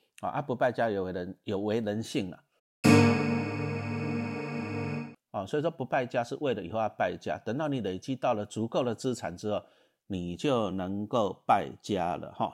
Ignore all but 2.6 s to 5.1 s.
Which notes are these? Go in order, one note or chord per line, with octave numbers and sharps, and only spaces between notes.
G#2 D3 A#3 C#7 D#7 E7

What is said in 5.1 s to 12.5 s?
啊，所以说不败家是为了以后要败家。等到你累积到了足够的资产之后，你就能够败家了哈。